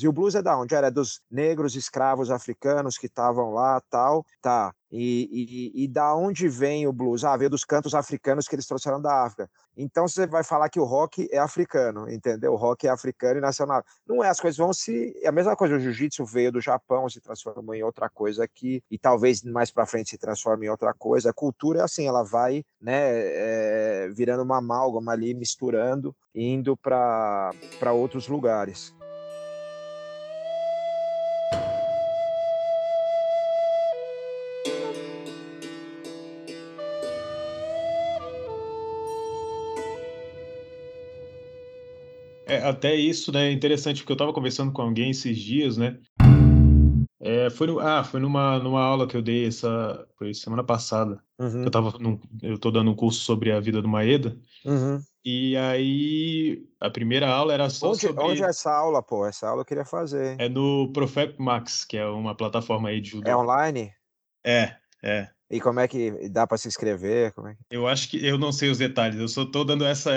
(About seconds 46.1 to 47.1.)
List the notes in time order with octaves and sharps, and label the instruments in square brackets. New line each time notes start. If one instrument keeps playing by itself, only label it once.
[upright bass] D2 C3